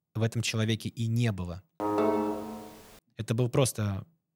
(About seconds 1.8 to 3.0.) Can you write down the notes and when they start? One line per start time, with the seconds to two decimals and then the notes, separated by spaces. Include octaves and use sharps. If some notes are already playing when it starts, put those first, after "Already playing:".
Already playing: G#2
1.98 A3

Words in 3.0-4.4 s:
Это был просто